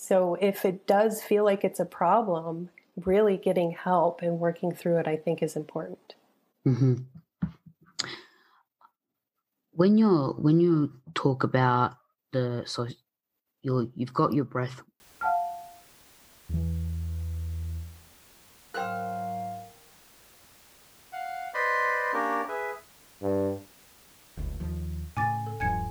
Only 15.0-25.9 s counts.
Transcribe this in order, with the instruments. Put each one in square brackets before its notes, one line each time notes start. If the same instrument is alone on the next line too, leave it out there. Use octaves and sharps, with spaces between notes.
[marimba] F5 F#5 A5 F6
[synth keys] E2 E3
[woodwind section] G#2 F#3 F5 [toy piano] A#4 G5 [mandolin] C5 F6 F#6
[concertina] F5 F#5
B4 C5 D5 D#5 B5 C6
A#3 C#4 D4 G4 A#4
G#4 B4 E5
[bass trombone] G2
[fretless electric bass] F1 C#2
D#2 F3
[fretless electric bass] A2 C#3 [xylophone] G#5 D6 A6
[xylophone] A4
[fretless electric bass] D#1 G2 F3 [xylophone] G#5 G#6 C#7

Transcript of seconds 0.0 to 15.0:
So if it does feel like it's a problem, really getting help and working through it, I think, is important. Mm-hmm. When you're when you talk about the so you you've got your breath